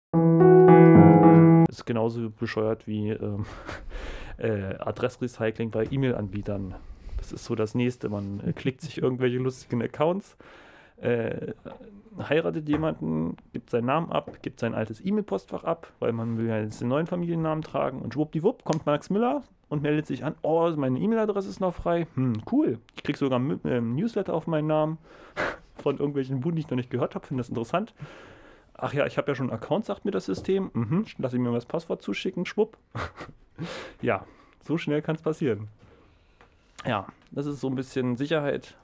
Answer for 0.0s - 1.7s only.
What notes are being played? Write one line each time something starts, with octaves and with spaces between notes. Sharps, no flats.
E3
F#4
E3
G#2
E3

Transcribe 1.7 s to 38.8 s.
ist genauso bescheuert wie ähm, äh, Adressrecycling bei E-Mail-Anbietern. Das ist so das nächste. Man äh, klickt sich irgendwelche lustigen Accounts, äh, heiratet jemanden, gibt seinen Namen ab, gibt sein altes E-Mail-Postfach ab, weil man will ja jetzt den neuen Familiennamen tragen und schwuppdiwupp kommt Max Müller und meldet sich an, oh, meine E-Mail-Adresse ist noch frei. Hm, cool. Ich krieg sogar ein ähm, Newsletter auf meinen Namen von irgendwelchen Buden, die ich noch nicht gehört habe, finde das interessant. Ach ja, ich habe ja schon einen Account, sagt mir das System. Mhm, lass ich mir mal das Passwort zuschicken, schwupp. ja, so schnell kann es passieren. Ja, das ist so ein bisschen Sicherheit.